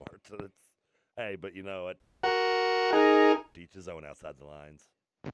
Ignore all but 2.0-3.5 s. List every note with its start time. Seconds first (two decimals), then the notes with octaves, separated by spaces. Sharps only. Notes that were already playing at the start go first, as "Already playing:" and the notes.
2.23 F#4 A#4 F#5
2.93 D#4 G#4 A#4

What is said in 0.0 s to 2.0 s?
part. So it's hey, but you know, what?